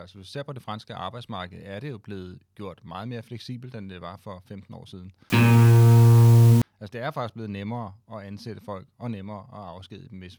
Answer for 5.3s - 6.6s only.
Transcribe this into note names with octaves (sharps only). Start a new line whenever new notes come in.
A#2